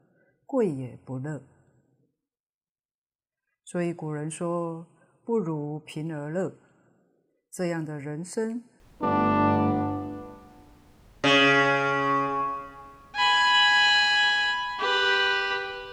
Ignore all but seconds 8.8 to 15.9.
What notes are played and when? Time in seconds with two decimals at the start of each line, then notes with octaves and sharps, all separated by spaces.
9.02 G1 G2 A3 B3 D4
11.24 C#3
13.16 G#5 B5
14.79 G4 B4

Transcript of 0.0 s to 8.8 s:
贵也不乐。所以古人说：“不如贫而乐”，这样的人生